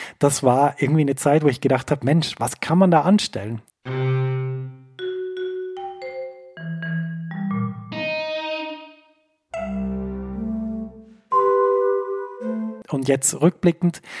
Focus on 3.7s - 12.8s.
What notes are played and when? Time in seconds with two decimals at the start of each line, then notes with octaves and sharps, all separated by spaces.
3.84 C3
4.99 F#4
5.37 F#4
5.77 G5
6.02 C5
6.57 E3
6.83 E3
7.31 G3
7.51 A#2
7.93 D#4
9.54 C2 C3 G3 E5
10.34 A3
11.32 G4 B4 C6
12.40 A3 C5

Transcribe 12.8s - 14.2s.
Und jetzt rückblickend